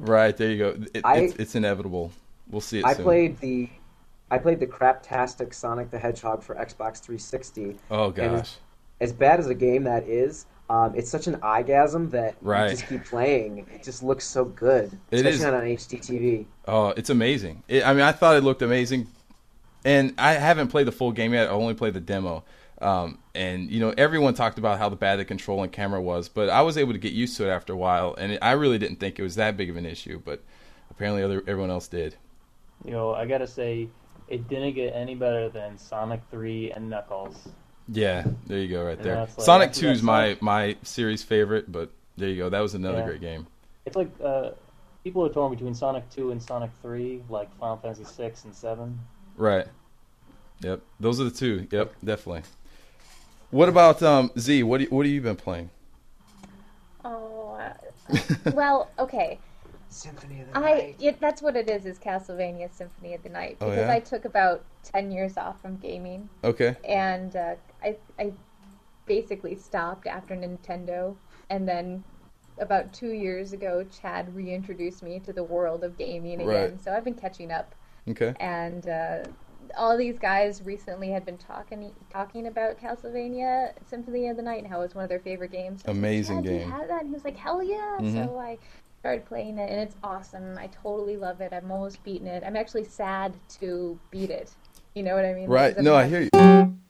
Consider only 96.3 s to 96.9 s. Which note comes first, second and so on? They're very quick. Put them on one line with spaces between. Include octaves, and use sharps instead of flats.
G4 F#3 G3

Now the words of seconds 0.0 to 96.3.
Right there you go. It, I- it's, it's inevitable. We'll see it I soon. played the. I played the craptastic Sonic the Hedgehog for Xbox 360. Oh and gosh. As bad as a game that is, um, it's such an eyegasm that Right. you just keep playing. It just looks so good, It especially is. on an HD TV. Oh, it's amazing. It, I mean, I thought it looked amazing, and I haven't played the full game yet. I only played the demo. Um, and you know, everyone talked about how the bad the control and camera was, but I was able to get used to it after a while, and it, I really didn't think it was that big of an issue. But apparently, other everyone else did. You know, I gotta say, it didn't get any better than Sonic 3 and Knuckles. Yeah, there you go, right Yeah, there. like- Sonic Two is my my series favorite, but there you go. That was another Yeah. great game. It's like uh, people are torn between Sonic 2 and Sonic 3, like Final Fantasy 6 and 7. Right. Yep. Those are the two. Yep. Definitely. What about um, Z? What do what have you been playing? Oh, uh, well, okay. Symphony of the I Night. it, that's what it is. Is Castlevania Symphony of the Night Oh, because yeah? I took about ten years off from gaming, Okay. and uh, I I basically stopped after Nintendo, and then about two years ago, Chad reintroduced me to the world of gaming again. Right. So I've been catching up, Okay. and uh, all these guys recently had been talking talking about Castlevania Symphony of the Night and how it was one of their favorite games. Like, Amazing "Chad, do you game." have that? And he was like, "Hell yeah!" Mhm. So I started playing it, and it's awesome. I totally love it. I'm almost beaten it. I'm actually sad to beat it. You know what I mean? Right. Because I've No, I hear you.